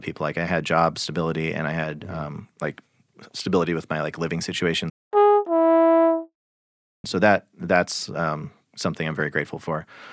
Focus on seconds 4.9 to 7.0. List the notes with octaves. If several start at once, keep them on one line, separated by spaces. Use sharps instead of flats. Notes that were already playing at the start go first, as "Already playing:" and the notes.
G#4
E4